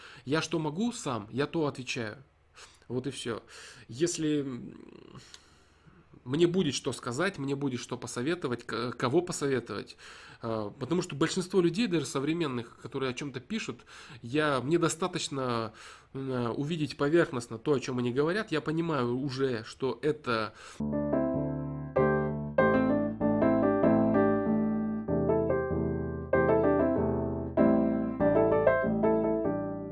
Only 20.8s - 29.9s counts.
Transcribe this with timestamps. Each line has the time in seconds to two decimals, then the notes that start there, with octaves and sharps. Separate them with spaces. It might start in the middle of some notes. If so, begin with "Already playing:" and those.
Already playing: D2 D3 A3
20.93 D4
21.12 C4 E4
21.33 D2 D3 A3
21.96 D2 D3 A3 G4 C5
22.58 A1 A2 A3 G4 C5
22.74 C4
22.89 D4
23.20 A1 A2 A3 D4
23.42 C4 E4
23.62 D4 G4
23.83 A1 A2 A3 C4 E4
24.14 D4 G4
24.45 A1 A2 A3
25.08 E2 C3 E3 A3 D4 G4
25.29 E4 A4
25.50 G4 C5
25.70 E2 C3 E3 A3
26.33 E2 C3 E3 A3 G4 C5
26.48 E4 A4
26.63 D4 G4
26.79 C4 E4
26.95 E2 C3 E3 A3
27.57 A1 A2 G3 C4 E4
28.20 A1 A2 G3 D4 G4
28.35 E4 A4
28.51 A4 D5
28.67 C5 E5
28.82 A1 A2 G3
29.03 E4 A4
29.24 E4 A4
29.44 A1 A2 G3 D4 G4